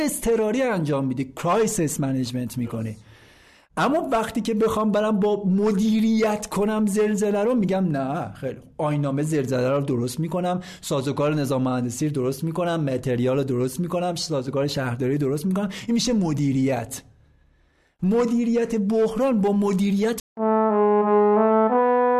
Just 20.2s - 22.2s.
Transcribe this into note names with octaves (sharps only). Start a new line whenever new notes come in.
A3
G#3
G#3
A3
B3